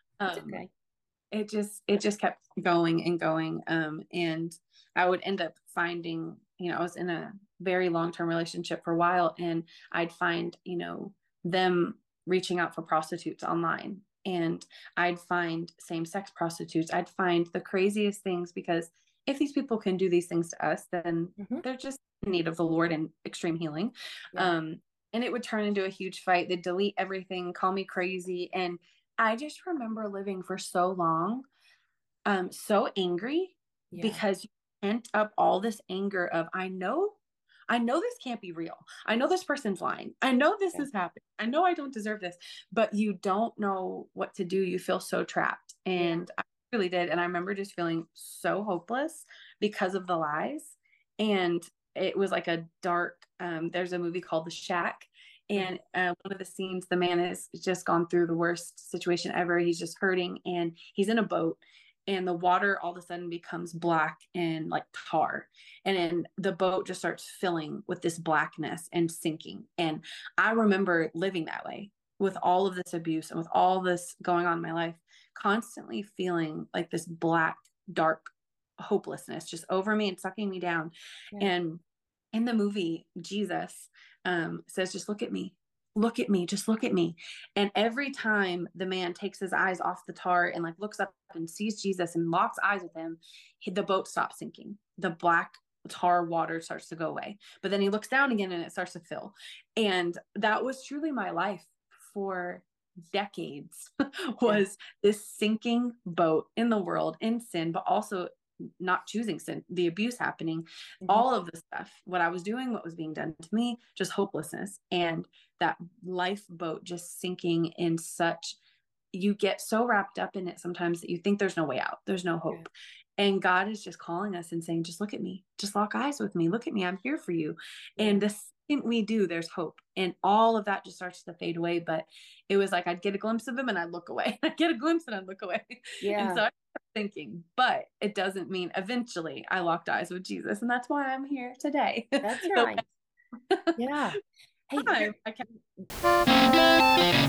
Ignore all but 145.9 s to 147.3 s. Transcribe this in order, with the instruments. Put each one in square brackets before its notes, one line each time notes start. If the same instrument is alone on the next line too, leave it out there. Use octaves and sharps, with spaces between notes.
[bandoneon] F4 D5
[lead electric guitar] A#3 C#4 [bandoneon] C4
[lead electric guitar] E4 E5
A5
F4 C5
A#2 C#3